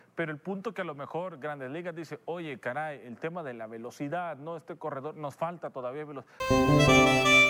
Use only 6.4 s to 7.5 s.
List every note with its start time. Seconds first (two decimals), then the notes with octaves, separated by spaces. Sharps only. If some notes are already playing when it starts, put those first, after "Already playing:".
Already playing: C5
6.50 C3
6.68 D3
6.79 E5
6.88 C3 D5
7.06 E5
7.25 D5